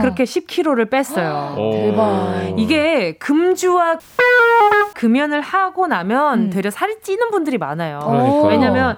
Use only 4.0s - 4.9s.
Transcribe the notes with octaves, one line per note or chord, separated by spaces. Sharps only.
B4
A#4
G#4
G#4